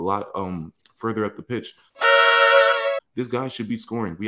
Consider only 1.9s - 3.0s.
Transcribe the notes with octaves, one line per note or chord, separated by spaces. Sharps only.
A#4 C#5 E5 E6 F#6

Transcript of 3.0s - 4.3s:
This guy should be scoring. We